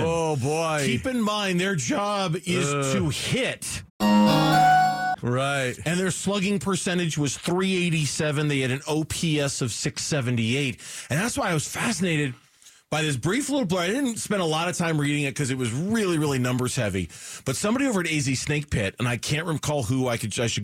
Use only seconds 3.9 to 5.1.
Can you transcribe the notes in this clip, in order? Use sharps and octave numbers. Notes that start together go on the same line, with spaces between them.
G#2 A#5
D#3 A#3 C#4
F#5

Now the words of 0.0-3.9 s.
Oh boy. Keep in mind, their job is to hit.